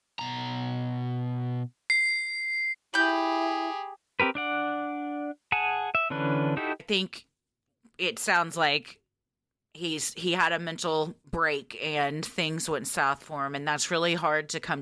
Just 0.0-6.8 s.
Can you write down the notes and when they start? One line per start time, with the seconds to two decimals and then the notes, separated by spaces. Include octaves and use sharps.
0.19 B2 A#5
1.90 C7
2.94 E4 G4 G#4 B5 G6
4.20 C4 G4 A#4 B4
4.35 D4 D5 F#5
5.52 G#4 F#5 G#5 A5
5.95 E5
6.10 D3 E3 C#4 D4 B4
6.57 D#4 E4 F#4 G4 A4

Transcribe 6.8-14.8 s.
think it sounds like he's he had a mental break and things went south for him and that's really hard to come